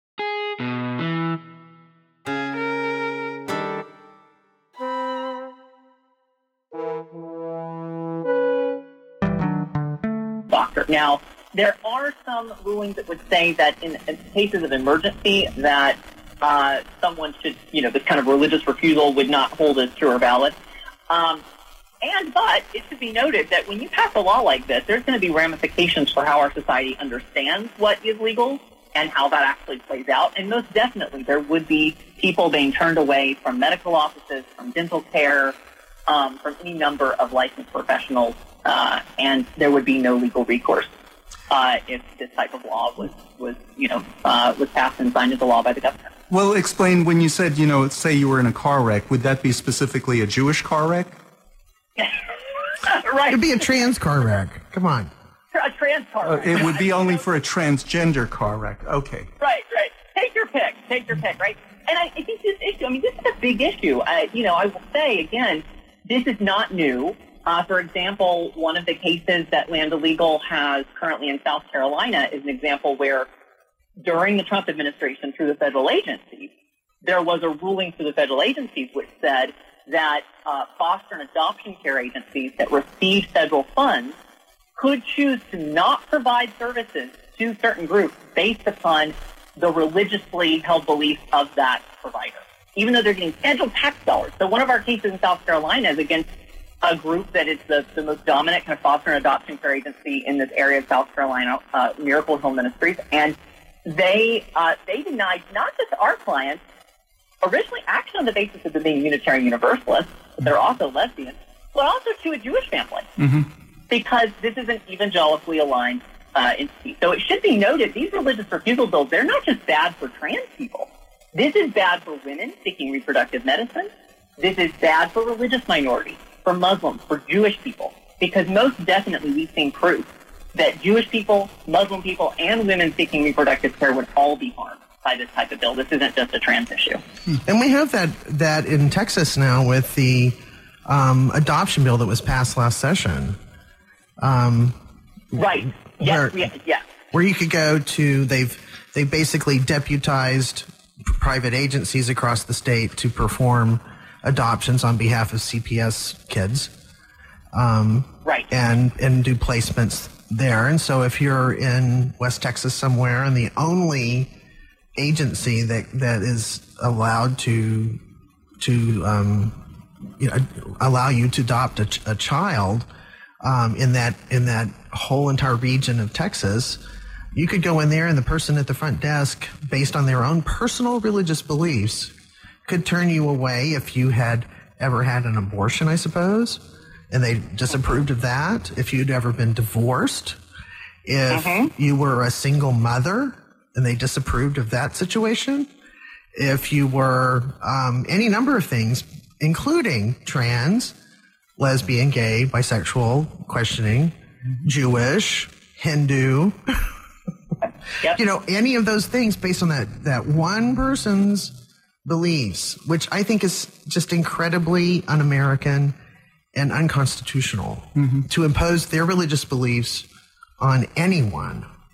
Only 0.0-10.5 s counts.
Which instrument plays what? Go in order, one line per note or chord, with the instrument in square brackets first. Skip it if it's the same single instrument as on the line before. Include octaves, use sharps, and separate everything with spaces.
[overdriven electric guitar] G#4
B2
E3
[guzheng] C#3 [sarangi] G#4
[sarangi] A#4
[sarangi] D#3 [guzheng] G3 D4 A4
[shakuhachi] C4 [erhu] B5
[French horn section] E3 A#4
E3
C#4 B4
[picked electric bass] G1 D2 E3 G3
D#3 F#3 D4
D3
A3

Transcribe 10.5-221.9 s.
doctor. Now, there are some rulings that would say that in, in cases of emergency that uh, someone should, you know, this kind of religious refusal would not hold as true or valid. Um, and but it should be noted that when you pass a law like this, there's going to be ramifications for how our society understands what is legal and how that actually plays out. And most definitely, there would be people being turned away from medical offices, from dental care, um, from any number of licensed professionals, uh, and there would be no legal recourse uh, if this type of law was was you know uh, was passed and signed into law by the government. Well, explain when you said you know, say you were in a car wreck. Would that be specifically a Jewish car wreck? right. It'd be a trans car wreck. Come on. a trans car. Uh, it would be only for a transgender car wreck. Okay. Right, right. Take your pick. Take your pick, right? And I, I think this issue, I mean, this is a big issue. I, you know, I will say again, this is not new. Uh, for example, one of the cases that Lambda Legal has currently in South Carolina is an example where during the Trump administration through the federal agencies, there was a ruling through the federal agencies which said that uh, foster and adoption care agencies that receive federal funds could choose to not provide services to certain groups based upon the religiously held beliefs of that provider, even though they're getting federal tax dollars. So one of our cases in South Carolina is against a group that is the, the most dominant kind of foster and adoption care agency in this area of South Carolina, uh, Miracle Hill Ministries, and they uh, they denied not just our clients originally actually on the basis of them being Unitarian Universalists, but they're also lesbians, but also to a Jewish family because this is an evangelically aligned uh, entity. So it should be noted these religious refusal bills, they're not just bad for trans people. This is bad for women seeking reproductive medicine. This is bad for religious minorities, for Muslims, for Jewish people, because most definitely we've seen proof that Jewish people, Muslim people, and women seeking reproductive care would all be harmed by this type of bill. This isn't just a trans issue. And we have that that in Texas now with the um, adoption bill that was passed last session, Right. Yes, Where- yes, yes. where you could go to. They've they basically deputized private agencies across the state to perform adoptions on behalf of CPS kids. Um, Right. and and do placements there. And so if you're in West Texas somewhere and the only agency that that is allowed to to um, you know, allow you to adopt a, a child um, in that in that whole entire region of Texas, you could go in there and the person at the front desk, based on their own personal religious beliefs, could turn you away if you had ever had an abortion, I suppose, and they disapproved of that. If you'd ever been divorced, if you were a single mother and they disapproved of that situation, if you were um, any number of things, including trans, lesbian, gay, bisexual, questioning, Jewish, Hindu, Yep. you know, any of those things based on that, that one person's beliefs, which I think is just incredibly un American and unconstitutional to impose their religious beliefs on anyone